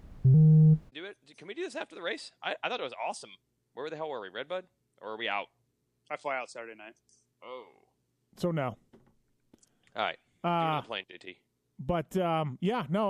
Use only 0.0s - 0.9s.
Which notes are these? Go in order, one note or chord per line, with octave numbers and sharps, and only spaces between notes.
C3
D#3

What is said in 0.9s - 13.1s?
Do it. Can we do this after the race? I, I thought it was awesome. Where the hell were we? Redbud? Or are we out? I fly out Saturday night. Oh. so no. All right. Uh, on plane, JT. But um, yeah, no.